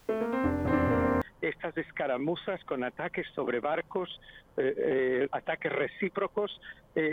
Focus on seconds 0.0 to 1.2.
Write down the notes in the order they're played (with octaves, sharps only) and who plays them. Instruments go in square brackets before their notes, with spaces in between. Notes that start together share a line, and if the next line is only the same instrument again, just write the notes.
[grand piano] A3
A#3
C4
F1 D4
E2 C4
D4
E2 A#3
C4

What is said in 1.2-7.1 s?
estas escaramuzas con ataques sobre barcos, eh, ataques recíprocos